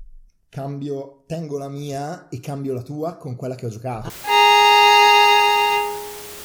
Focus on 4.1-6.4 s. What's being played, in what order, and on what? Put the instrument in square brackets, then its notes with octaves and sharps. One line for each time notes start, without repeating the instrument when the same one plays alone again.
[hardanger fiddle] G#4 A#5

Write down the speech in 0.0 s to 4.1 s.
cambio, tengo la mia e cambio la tua con quella che ho giocato.